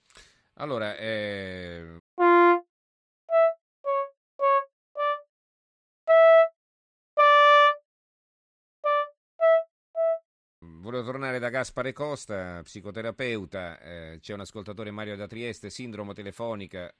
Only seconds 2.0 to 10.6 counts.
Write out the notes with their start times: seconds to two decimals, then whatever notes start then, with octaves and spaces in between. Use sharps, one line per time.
2.20 F4
3.31 E5
3.86 C#5
4.41 C#5
4.98 D5
6.08 E5
7.19 D5
8.85 D5
9.41 E5
9.96 E5